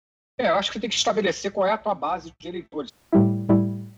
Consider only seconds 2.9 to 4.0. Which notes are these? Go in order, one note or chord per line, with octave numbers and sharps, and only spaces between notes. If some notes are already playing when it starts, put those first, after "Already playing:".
A2 G3 E4
A2 G3 E4